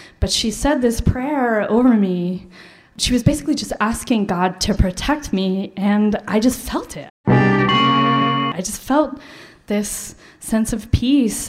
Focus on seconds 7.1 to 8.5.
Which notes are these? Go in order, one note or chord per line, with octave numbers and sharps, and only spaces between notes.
C2 B2 D4 G4 G#4
C#3 A#3 C#6 C7 F#7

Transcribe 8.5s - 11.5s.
I just felt this sense of peace.